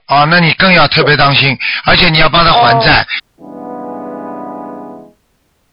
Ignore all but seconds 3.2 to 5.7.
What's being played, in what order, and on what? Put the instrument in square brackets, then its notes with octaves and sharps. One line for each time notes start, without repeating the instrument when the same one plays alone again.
[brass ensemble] G2 C#3 E3 G#3 B3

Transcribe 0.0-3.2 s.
哦，那你更要特别当心，而且你要帮他还债，